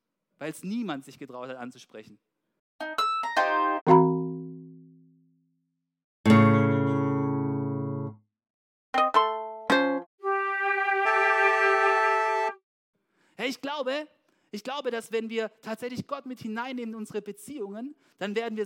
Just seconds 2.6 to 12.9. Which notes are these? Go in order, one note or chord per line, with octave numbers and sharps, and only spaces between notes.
D#4
E6
A#5
D#4 F4 G4 C5
E3 C4 F#4 F5 A#5 B5
A2 C#3
C4 D#5
A3 A4 C6
F3 C#4 C5
G4
A4 E5 A5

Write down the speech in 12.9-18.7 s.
Hey, ich glaube, ich glaube, dass wenn wir tatsächlich Gott mit hineinnehmen in unsere Beziehungen, dann werden wir